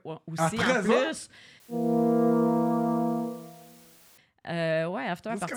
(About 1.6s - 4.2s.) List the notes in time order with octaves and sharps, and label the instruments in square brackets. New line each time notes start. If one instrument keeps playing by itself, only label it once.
[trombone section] E3 A#3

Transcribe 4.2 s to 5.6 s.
Euh, ouais, after à partir